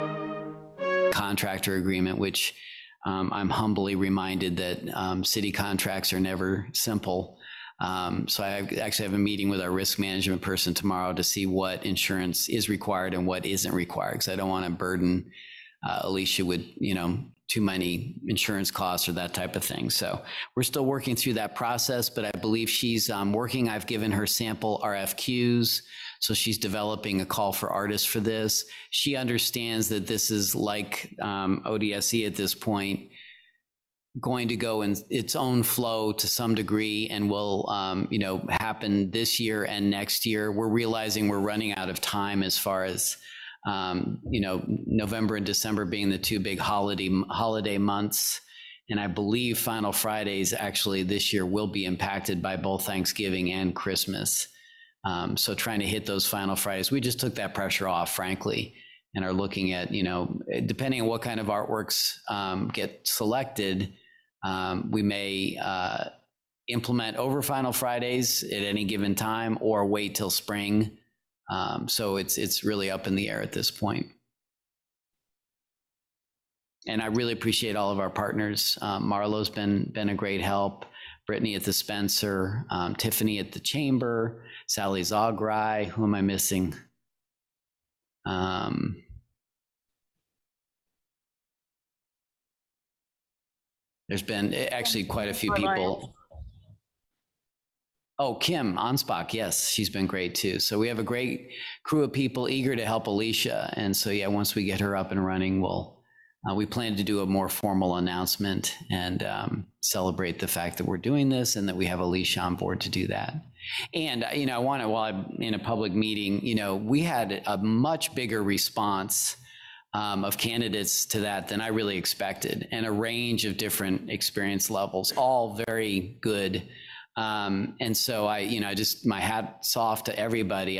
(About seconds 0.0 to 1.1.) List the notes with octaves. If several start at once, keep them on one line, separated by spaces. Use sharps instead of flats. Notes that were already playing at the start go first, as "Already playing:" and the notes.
Already playing: D#3 G#3 D#4 D#5
F#3 C#4 C#5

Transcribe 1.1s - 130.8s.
contractor agreement, which um, I'm humbly reminded that um, city contracts are never simple. Um, so I actually have a meeting with our risk management person tomorrow to see what insurance is required and what isn't required, because I don't want to burden uh, Alicia with you know too many insurance costs or that type of thing. So we're still working through that process, but I believe she's um, working. I've given her sample RFQs. So she's developing a call for artists for this. She understands that this is like um, ODSE at this point, going to go in its own flow to some degree and will, um, you know, happen this year and next year. We're realizing we're running out of time as far as um, you know, November and December being the two big holiday holiday months. And I believe Final Fridays actually this year will be impacted by both Thanksgiving and Christmas. Um, so trying to hit those Final Fridays, we just took that pressure off, frankly, and are looking at, you know, depending on what kind of artworks um, get selected, um, we may uh, implement over Final Fridays at any given time or wait till spring um, so it's it's really up in the air at this point. And I really appreciate all of our partners. Um, Marlo's been been a great help. Brittany at the Spencer, um, Tiffany at the Chamber, Sally Zogry. Who am I missing? Um, there's been eh, actually quite a few people. Oh, Kim Anspach, yes, she's been great too. So we have a great crew of people eager to help Alicia, and so yeah, once we get her up and running, we'll uh, we plan to do a more formal announcement and um, celebrate the fact that we're doing this and that we have Alicia on board to do that. And uh, you know, I want to while I'm in a public meeting, you know, we had a much bigger response. Um, of candidates to that than I really expected, and a range of different experience levels, all very good um, and so I, you know, just my hats off to everybody.